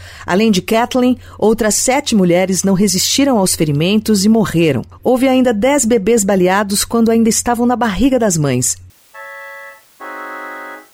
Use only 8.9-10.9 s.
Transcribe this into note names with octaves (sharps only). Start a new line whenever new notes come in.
C#5 E5 A5
C4 D#4 F#4 G#4 C#5 E5